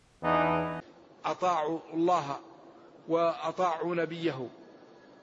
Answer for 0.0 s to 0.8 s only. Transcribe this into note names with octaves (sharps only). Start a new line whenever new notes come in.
E2 E3 B3 D4 D#4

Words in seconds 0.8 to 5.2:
أطاعوا الله وأطاعوا نبيه.